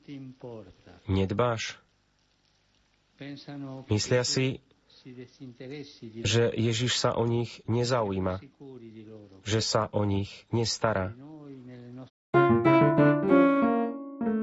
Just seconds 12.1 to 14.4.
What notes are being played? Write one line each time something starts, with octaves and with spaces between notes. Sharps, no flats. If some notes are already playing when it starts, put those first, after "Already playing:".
C#3 F4
A#2
C#3 E4
D3
D3 D4
G3
F3 C#4
A#3
A#3
A3